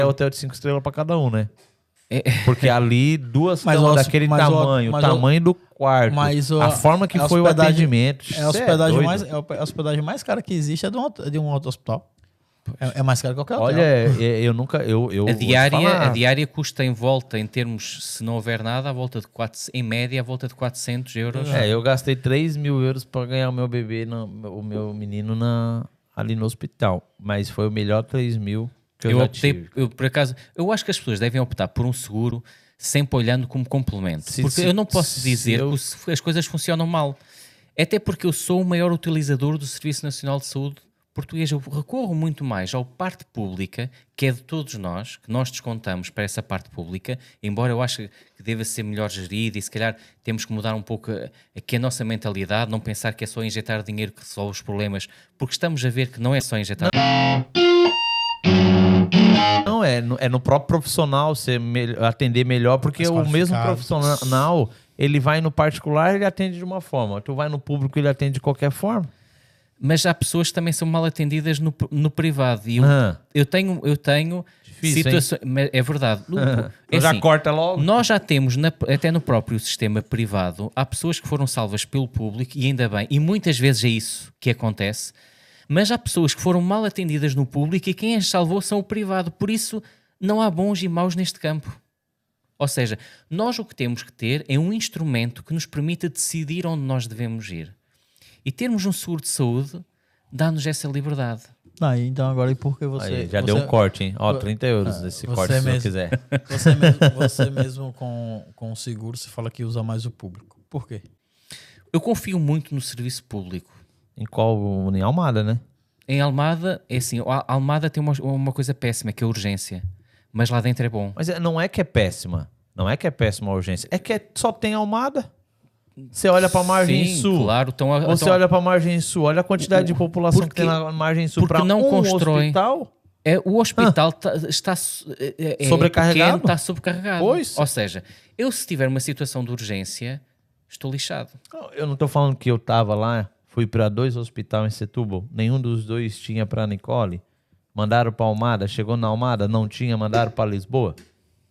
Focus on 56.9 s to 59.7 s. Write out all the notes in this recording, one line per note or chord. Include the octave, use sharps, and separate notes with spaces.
C3 F5
F4
A#5
G2 F#3
F#3 A3
D#4 G#5